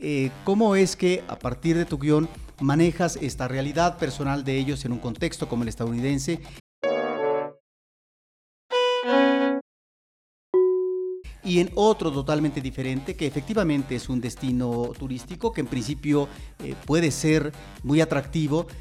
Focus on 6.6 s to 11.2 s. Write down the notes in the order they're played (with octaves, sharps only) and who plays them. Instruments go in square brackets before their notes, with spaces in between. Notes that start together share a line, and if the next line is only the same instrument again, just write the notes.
[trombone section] D#2 B3 [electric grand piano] C#5
[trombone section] B2 D3 A4
[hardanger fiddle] B4
B3 C#4
[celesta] F#4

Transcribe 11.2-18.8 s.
y en otro totalmente diferente, que efectivamente es un destino turístico que en principio eh, puede ser muy atractivo,